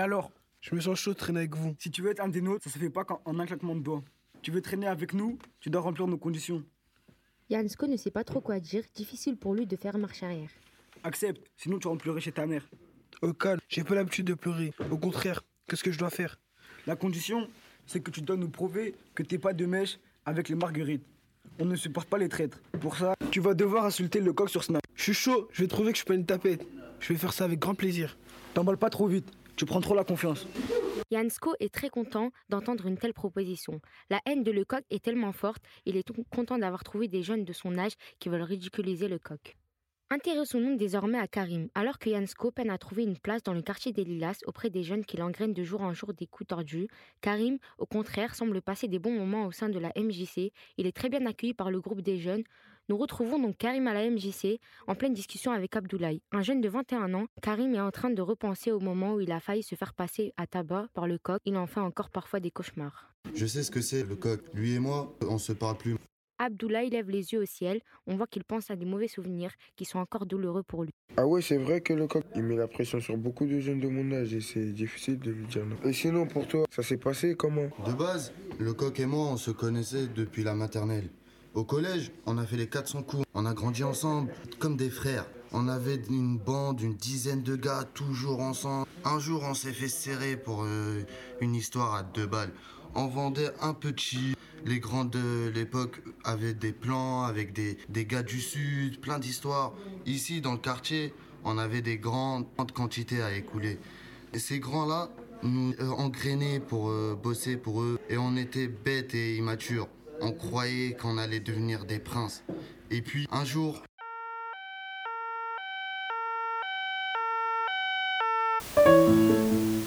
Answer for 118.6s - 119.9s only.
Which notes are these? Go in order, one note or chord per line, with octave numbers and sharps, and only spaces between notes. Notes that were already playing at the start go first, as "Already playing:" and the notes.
D5
E3 C#5
A2
A3
A2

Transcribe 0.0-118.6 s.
alors? Je me sens chaud de traîner avec vous. Si tu veux être un des nôtres, ça se fait pas qu'en en un claquement de doigts. Tu veux traîner avec nous, tu dois remplir nos conditions. Yansko ne sait pas trop quoi dire, difficile pour lui de faire marche arrière. Accepte, sinon tu remplerais chez ta mère. Au calme, j'ai pas l'habitude de pleurer. Au contraire, qu'est-ce que je dois faire? La condition, c'est que tu dois nous prouver que t'es pas de mèche avec les marguerites. On ne supporte pas les traîtres. Pour ça, tu vas devoir insulter le coq sur Snap. Je suis chaud, je vais trouver que je suis pas une tapette. Je vais faire ça avec grand plaisir. T'emballes pas trop vite, tu prends trop la confiance. Jansko est très content d'entendre une telle proposition. La haine de Lecoq est tellement forte, il est content d'avoir trouvé des jeunes de son âge qui veulent ridiculiser Lecoq. Intéressons-nous désormais à Karim. Alors que Jansko peine à trouver une place dans le quartier des Lilas auprès des jeunes qui l'engrainent de jour en jour des coups tordus, Karim, au contraire, semble passer des bons moments au sein de la MJC. Il est très bien accueilli par le groupe des jeunes. Nous retrouvons donc Karim à la MJC en pleine discussion avec Abdoulaye. Un jeune de 21 ans, Karim est en train de repenser au moment où il a failli se faire passer à tabac par le coq. Il en fait encore parfois des cauchemars. Je sais ce que c'est le coq. Lui et moi, on se parle plus. Abdoulaye lève les yeux au ciel. On voit qu'il pense à des mauvais souvenirs qui sont encore douloureux pour lui. Ah ouais, c'est vrai que le coq, il met la pression sur beaucoup de jeunes de mon âge et c'est difficile de lui dire non. Et sinon, pour toi, ça s'est passé comment? De base, le coq et moi, on se connaissait depuis la maternelle. Au collège, on a fait les 400 coups. On a grandi ensemble, comme des frères. On avait une bande, une dizaine de gars, toujours ensemble. Un jour, on s'est fait serrer pour euh, une histoire à deux balles. On vendait un petit. Les grands de l'époque avaient des plans avec des, des gars du sud, plein d'histoires. Ici, dans le quartier, on avait des grandes quantités à écouler. Et ces grands-là nous euh, pour euh, bosser pour eux. Et on était bêtes et immatures. On croyait qu'on allait devenir des princes. Et puis, un jour,